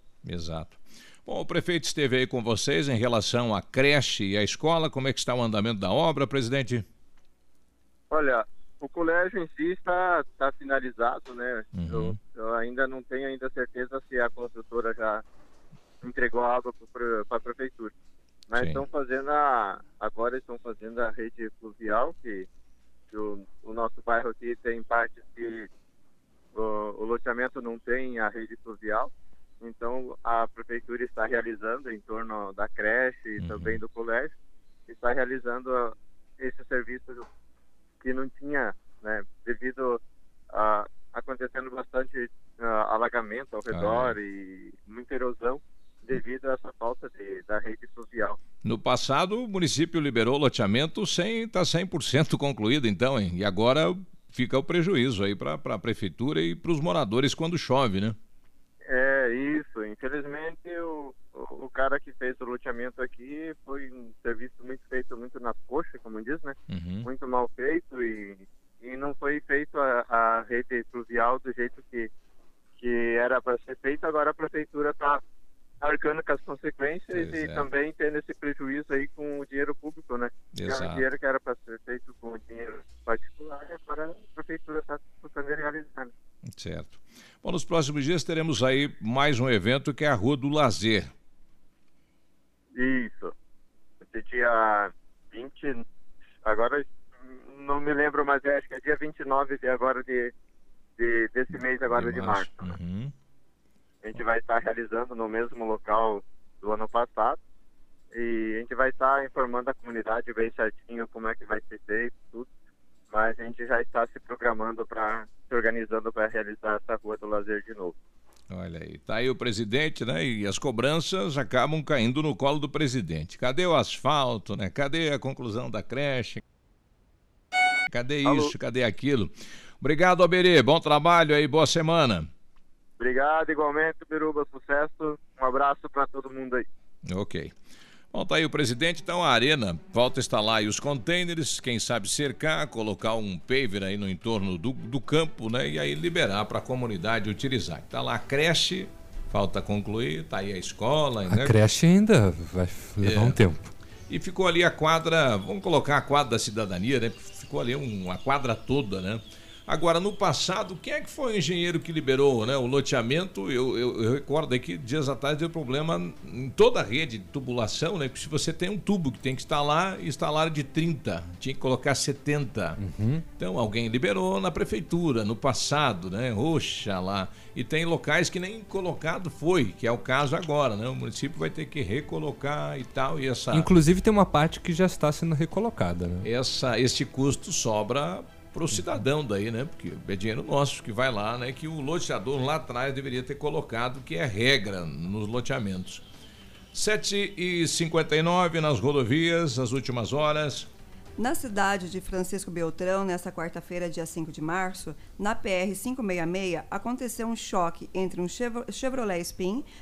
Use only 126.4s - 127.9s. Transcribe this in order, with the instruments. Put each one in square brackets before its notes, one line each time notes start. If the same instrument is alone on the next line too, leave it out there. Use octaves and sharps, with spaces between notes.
[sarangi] F#5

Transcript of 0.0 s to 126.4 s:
Exato. Bom, o prefeito esteve aí com vocês em relação à creche e à escola. Como é que está o andamento da obra, presidente? Olha, o colégio em si está, está finalizado, né? Eu, eu ainda não tenho ainda certeza se a construtora já entregou água para a prefeitura. Mas Sim. estão fazendo a. Agora estão fazendo a rede fluvial, que, que o, o nosso bairro aqui tem partes que o, o loteamento não tem a rede fluvial. Então a prefeitura está realizando em torno da creche e também do colégio, está realizando esse serviço que não tinha, né, devido a acontecendo bastante ah, alagamento ao redor e muita erosão devido a essa falta de, da rede fluvial. No passado, o município liberou o loteamento sem estar 100% concluído, então, hein? E agora fica o prejuízo aí para a prefeitura e para os moradores quando chove, né? É isso, infelizmente o, o, cara que fez o loteamento aqui foi um serviço muito feito muito nas coxas, como diz, né? Uhum. Muito mal feito e, e não foi feito a, a rede fluvial do jeito que, que era para ser feito, agora a prefeitura está arcando com as consequências e é. também tendo esse prejuízo aí com o dinheiro público, né? Que é Exato. dinheiro que era para ser feito com dinheiro particular agora a prefeitura está tentando realizar. né? Certo. Bom, nos próximos dias teremos aí mais um evento que é a Rua do Lazer. Isso. Esse dia 20. Agora não me lembro, mas é, acho que é dia 29 de agora de, de desse mês agora de, março. Uhum. A gente vai estar realizando no mesmo local do ano passado. E a gente vai estar informando a comunidade bem certinho como é que vai ser feito, tudo. Mas a gente já está se programando para se organizando para realizar essa rua do lazer de novo. Olha aí, tá aí o presidente, né? E as cobranças acabam caindo no colo do presidente. Cadê o asfalto, né? Cadê a conclusão da creche?